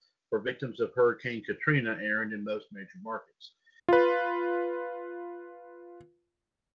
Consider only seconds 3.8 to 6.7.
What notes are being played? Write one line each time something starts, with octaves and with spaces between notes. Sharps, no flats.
F4 B4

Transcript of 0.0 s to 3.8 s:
for victims of Hurricane Katrina airing in most major markets.